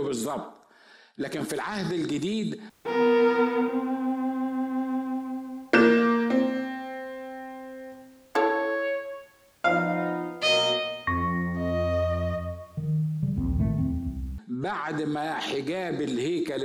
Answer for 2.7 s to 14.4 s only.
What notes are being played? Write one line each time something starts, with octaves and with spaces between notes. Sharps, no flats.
B3 A#4
C4
A#3 G6 E7
C4
E4 A4 C#5
F3 B3 D#4 F5
B2 F#3 A#3 D#5
F2 C#6 A#6
D#5
D#3
C#3 G3
A#1 D#2 A#2 C4
A1 A2 D#3 A3
D1 E2 C4
C2